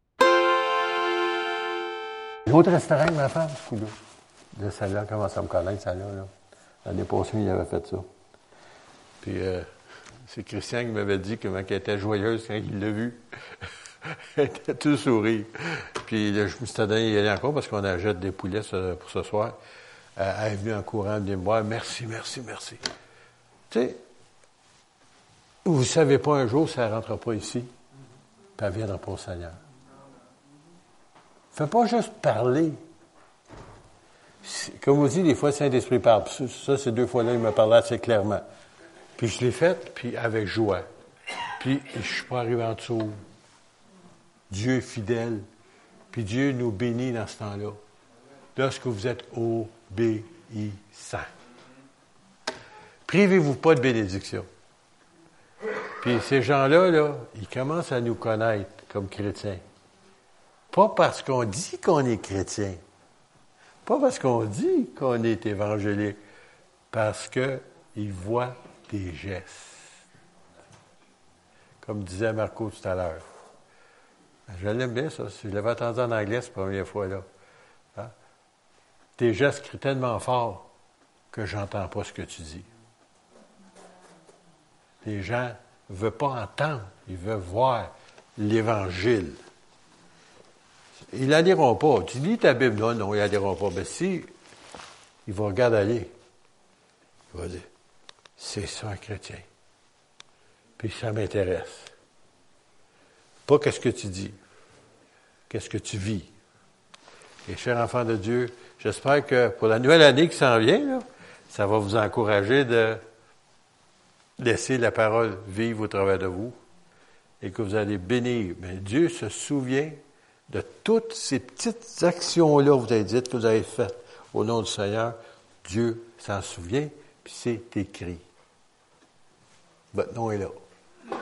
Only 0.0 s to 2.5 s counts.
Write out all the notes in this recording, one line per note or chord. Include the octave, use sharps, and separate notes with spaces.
F4 A4 C5 G5